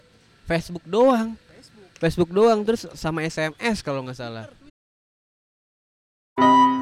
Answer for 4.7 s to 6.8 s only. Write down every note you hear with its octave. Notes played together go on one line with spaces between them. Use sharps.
C3 D#5 B5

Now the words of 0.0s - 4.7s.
ya. Facebook doang. Facebook doang terus sama SMS kalau nggak salah.